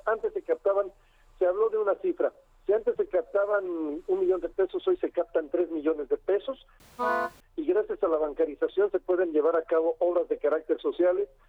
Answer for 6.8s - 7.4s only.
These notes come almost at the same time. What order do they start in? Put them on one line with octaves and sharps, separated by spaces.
B3 A3 B4 F4